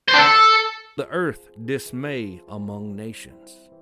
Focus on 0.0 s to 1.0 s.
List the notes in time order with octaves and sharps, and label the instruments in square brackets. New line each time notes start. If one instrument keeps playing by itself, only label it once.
[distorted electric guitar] C5
D4
A4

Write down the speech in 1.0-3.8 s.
the earth dismay among nations.